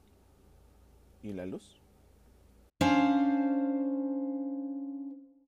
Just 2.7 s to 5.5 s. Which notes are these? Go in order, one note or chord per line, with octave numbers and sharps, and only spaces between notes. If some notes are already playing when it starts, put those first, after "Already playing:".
C#4 D4 C5 F5